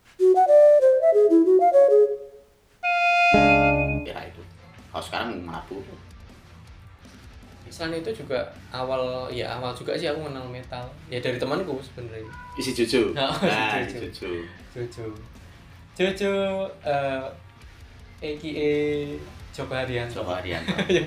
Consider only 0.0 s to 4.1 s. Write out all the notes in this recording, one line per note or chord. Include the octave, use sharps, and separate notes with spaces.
F#4
F#5
D5
C5
E5
G#4
E4
F#4
F5
C#5
G#4
F5 D#7
C#2 G#3 D4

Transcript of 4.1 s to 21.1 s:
era itu. Kalau sekarang 50 selain itu juga awal ya awal juga sih aku kenal metal. Ya dari temanku sebenarnya. Isi Jojo? Oh, nah Jojo. Jojo. Jojo. Jojo eh AKA Joko Haryanto Joko Haryanto yang